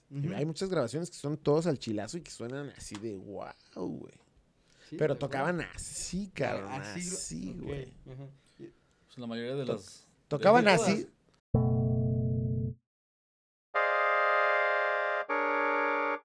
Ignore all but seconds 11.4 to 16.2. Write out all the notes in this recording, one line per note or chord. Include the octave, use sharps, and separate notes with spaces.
F#1 B2 A3
G#4 C5 D5 D#5 F5
D4 G#4 A#4 C#5 D6